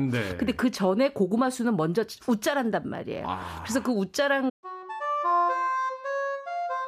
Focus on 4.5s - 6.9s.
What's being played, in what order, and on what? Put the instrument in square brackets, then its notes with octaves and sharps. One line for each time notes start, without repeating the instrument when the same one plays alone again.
[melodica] F#4
A5
D5
F4
C5
C#5
F5
C5